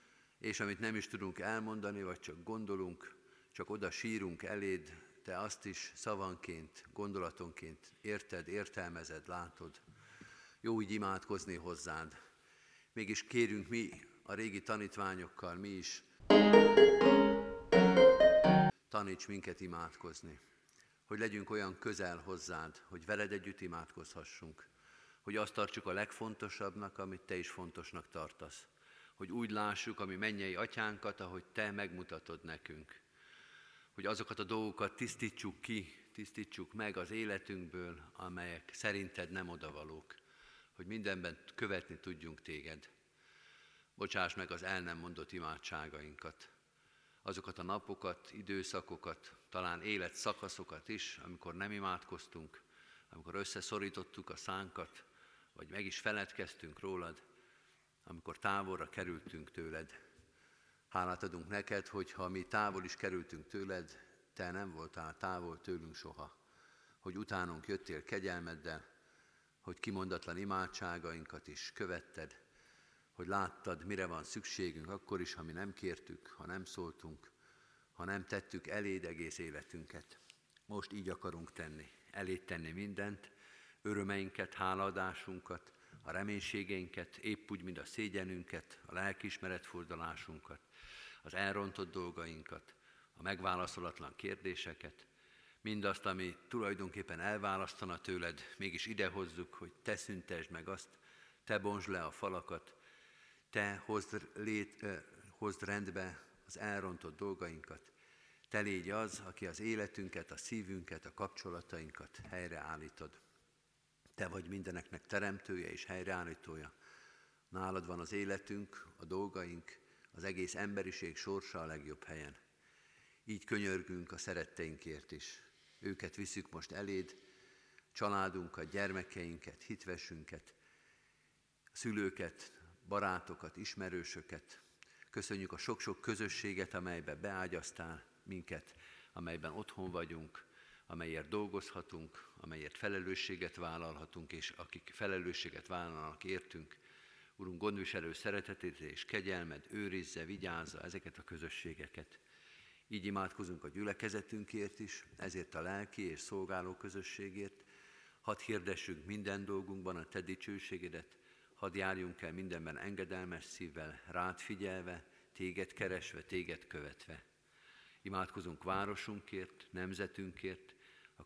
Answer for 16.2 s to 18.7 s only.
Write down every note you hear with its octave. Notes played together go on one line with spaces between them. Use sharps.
G#3 D#4 G#4
A#4
G#4
G#3 C#4 A#4
F#3 C#4 A#4
C5
D#5
D#3 F#3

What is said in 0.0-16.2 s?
és amit nem is tudunk elmondani, vagy csak gondolunk, csak oda sírunk eléd, te azt is szavanként, gondolatonként érted, értelmezed, látod. Jó így imádkozni hozzád. Mégis kérünk mi a régi tanítványokkal, mi is